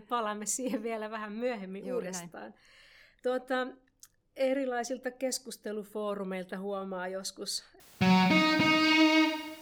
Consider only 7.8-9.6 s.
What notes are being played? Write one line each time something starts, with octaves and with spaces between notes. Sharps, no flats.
F#3
D#4
D#4